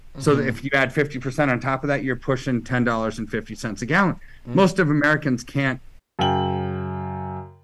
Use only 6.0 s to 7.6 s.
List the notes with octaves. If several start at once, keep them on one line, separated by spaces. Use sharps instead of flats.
F#2 C#3 G5 F#7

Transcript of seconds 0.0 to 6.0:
Mm-hmm. So if you add fifty percent on top of that, you're pushing ten dollars and fifty cents a gallon. Mm-hmm. Most of Americans can't